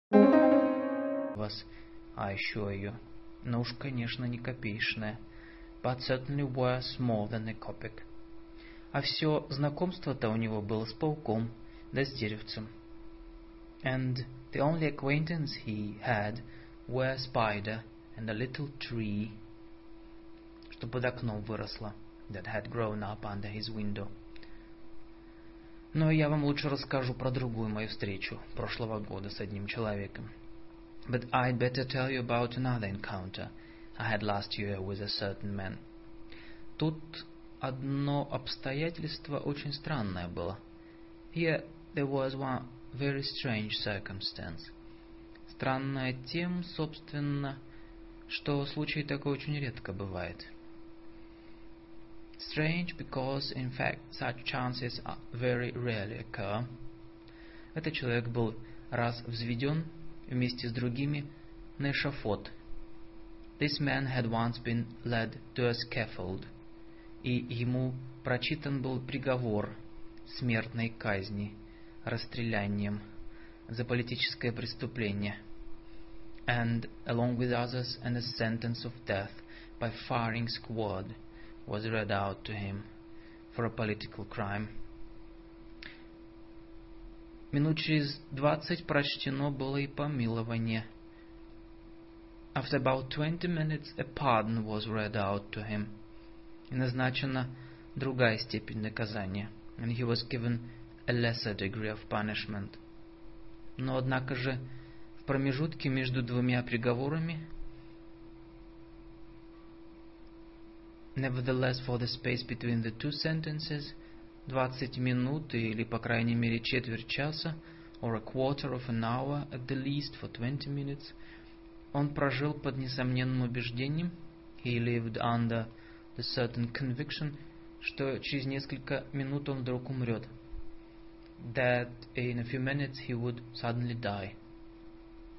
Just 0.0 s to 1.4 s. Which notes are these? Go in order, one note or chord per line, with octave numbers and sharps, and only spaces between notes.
G#3 C4
C#4
D#4
C4
C#4